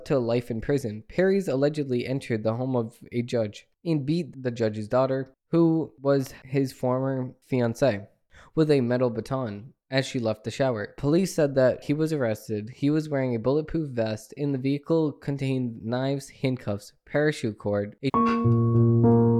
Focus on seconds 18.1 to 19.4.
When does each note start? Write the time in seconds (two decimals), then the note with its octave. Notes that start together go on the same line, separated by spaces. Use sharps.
18.14 A#3 C#6
18.44 A#2
18.74 A#2
19.04 A#3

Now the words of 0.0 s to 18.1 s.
to life in prison. Perez allegedly entered the home of a judge and beat the judge's daughter, who was his former fiancee, with a metal baton as she left the shower. Police said that he was arrested. He was wearing a bulletproof vest, and the vehicle contained knives, handcuffs, parachute cord, a